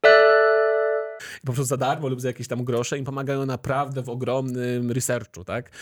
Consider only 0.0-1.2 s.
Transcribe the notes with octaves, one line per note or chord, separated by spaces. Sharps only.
A4 D5 E5 F#6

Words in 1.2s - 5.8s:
i po prostu za darmo lub za jakieś tam grosze im pomagają naprawdę w ogromnym researchu, tak?